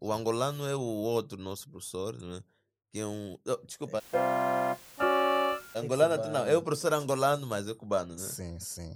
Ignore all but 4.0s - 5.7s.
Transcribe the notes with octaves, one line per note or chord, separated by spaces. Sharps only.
C3 G3 F4 C5
C#4 F#4 D5 E6 F6